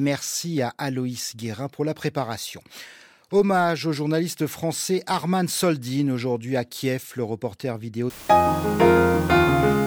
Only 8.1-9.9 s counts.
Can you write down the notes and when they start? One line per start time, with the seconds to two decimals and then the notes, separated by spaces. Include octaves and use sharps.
8.29 F2 D#5 G#5
8.47 D#3
8.64 G#3
8.80 F2 F4 A#4
8.96 F2
9.14 D#3
9.29 D#2 F4
9.47 C#3
9.63 G#3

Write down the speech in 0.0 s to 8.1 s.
merci à Aloïs Guérin pour la préparation. Hommage au journaliste français Arman Soldin. Aujourd'hui à Kiev, le reporter vidéo